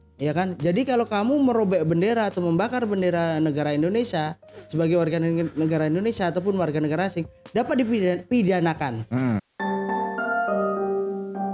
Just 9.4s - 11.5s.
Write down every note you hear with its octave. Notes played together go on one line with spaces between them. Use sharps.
G3 A5 A6
A#3 A5 A6
A#3 F5 F6
G3 D#5 D#6
G3 G4 G5
G3
G3 G4 G5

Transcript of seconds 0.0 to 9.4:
Ya kan? Jadi kalau kamu merobek bendera atau membakar bendera negara Indonesia sebagai warga neg- negara Indonesia ataupun warga negara asing dapat dipidanakan, Hmm.